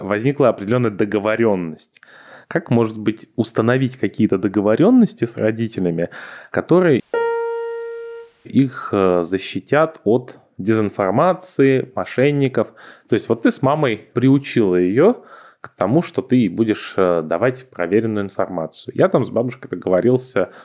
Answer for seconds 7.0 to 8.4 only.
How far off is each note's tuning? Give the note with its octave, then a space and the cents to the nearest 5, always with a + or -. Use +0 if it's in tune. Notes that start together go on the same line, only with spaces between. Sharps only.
A#4 -10